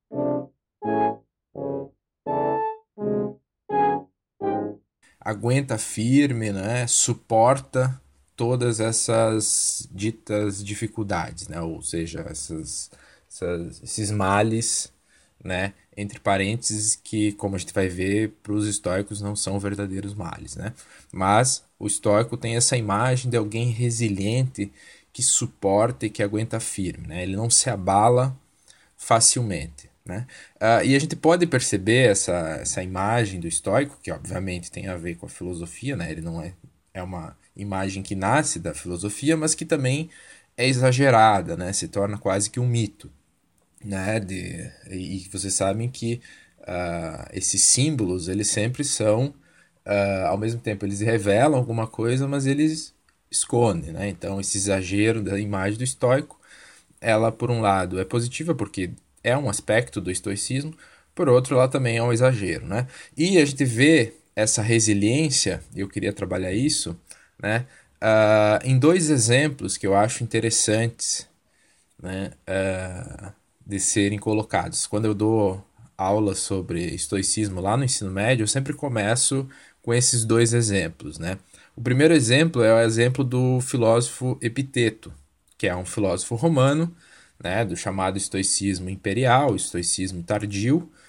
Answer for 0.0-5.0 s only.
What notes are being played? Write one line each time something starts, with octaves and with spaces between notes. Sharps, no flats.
C#2 C3 F3 A3 D4
A1 A2 F#3 A3 C#4 G#4 G#5
G1 F2 C#3
E2 C#3 E3 A3 D4 A4 A5
D2 C3 F3 G#3
F#2 D3 F#3 B3 G#4 G#5
A1 G#2 F3 G#3 G4 G5